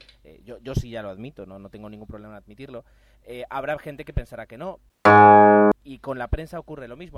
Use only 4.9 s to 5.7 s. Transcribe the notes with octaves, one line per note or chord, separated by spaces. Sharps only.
G#2